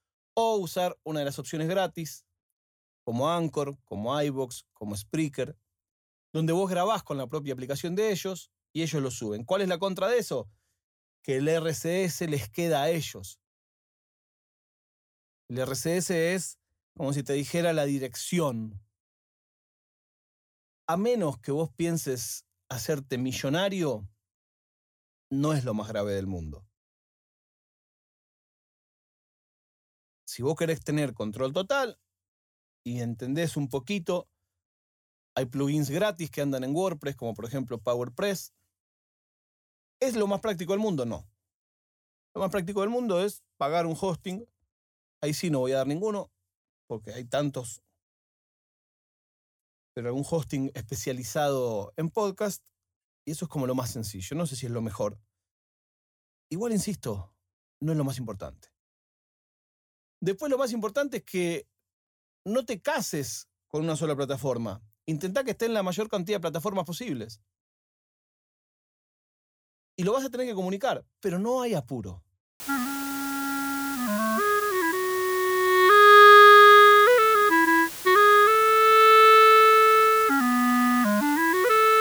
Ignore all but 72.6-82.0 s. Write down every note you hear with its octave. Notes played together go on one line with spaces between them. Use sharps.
C#4
B3
C#4
B3
G#3
A3
G#4
G#4
F#4
E4
F#4
G#4
B4
A4
G#4
E4
E4
F#4
G#4
A4
C#4
B3
G#3
D4
E4
F#4
B4
A4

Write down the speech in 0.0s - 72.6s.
o usar una de las opciones gratis, como Anchor, como iBox, como Spreaker, donde vos grabás con la propia aplicación de ellos y ellos lo suben. ¿Cuál es la contra de eso? Que el RCS les queda a ellos. El RCS es como si te dijera la dirección. A menos que vos pienses hacerte millonario, no es lo más grave del mundo. Si vos querés tener control total y entendés un poquito, hay plugins gratis que andan en WordPress, como por ejemplo PowerPress. ¿Es lo más práctico del mundo? No. Lo más práctico del mundo es pagar un hosting. Ahí sí no voy a dar ninguno, porque hay tantos. Pero un hosting especializado en podcast, y eso es como lo más sencillo. No sé si es lo mejor. Igual, insisto, no es lo más importante. Después lo más importante es que no te cases con una sola plataforma. Intenta que esté en la mayor cantidad de plataformas posibles. Y lo vas a tener que comunicar, pero no hay apuro.